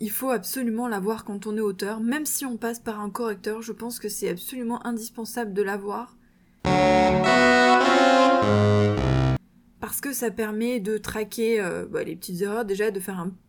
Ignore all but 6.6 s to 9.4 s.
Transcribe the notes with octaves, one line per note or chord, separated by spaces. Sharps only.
D2 F#3
B3 F#4 E5
C4 C#4 F4
G#2
C2